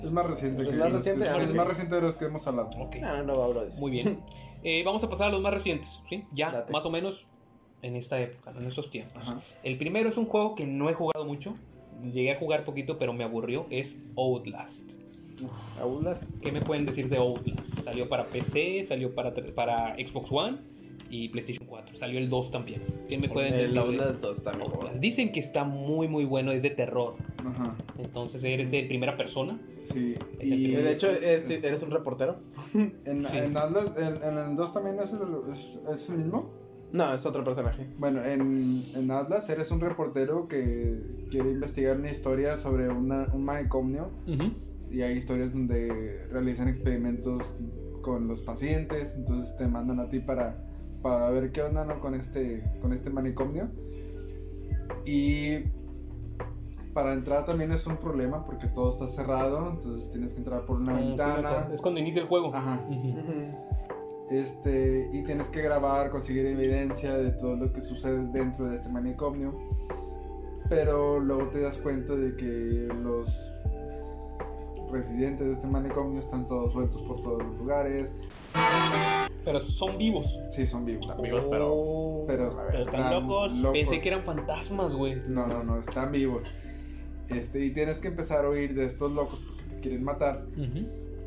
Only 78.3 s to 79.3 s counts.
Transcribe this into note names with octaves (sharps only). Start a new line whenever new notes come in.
D#3 A3 B3
D#3 F#4
B3 D4 G4